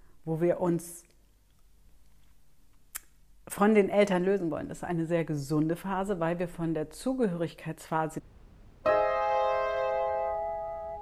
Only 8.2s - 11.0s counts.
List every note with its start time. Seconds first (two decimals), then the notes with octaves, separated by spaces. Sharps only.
8.86 G#4 C5 D#5 E5 E6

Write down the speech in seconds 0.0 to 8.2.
wo wir uns von den Eltern lösen wollen. Das ist eine sehr gesunde Phase, weil wir von der Zugehörigkeitsphase,